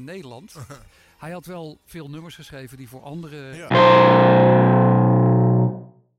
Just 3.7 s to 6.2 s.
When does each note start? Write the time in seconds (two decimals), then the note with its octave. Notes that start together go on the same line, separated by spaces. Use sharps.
3.71 B1 C5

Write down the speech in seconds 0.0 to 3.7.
Nederland? hij had wel veel nummers geschreven die voor anderen Ja.